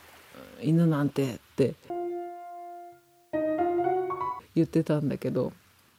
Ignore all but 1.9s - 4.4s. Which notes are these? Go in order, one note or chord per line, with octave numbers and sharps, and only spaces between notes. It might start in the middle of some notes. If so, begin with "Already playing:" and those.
Already playing: F4 F5
D#4 D#5
F4 F5
F5
F#4 F#5
C#6
B5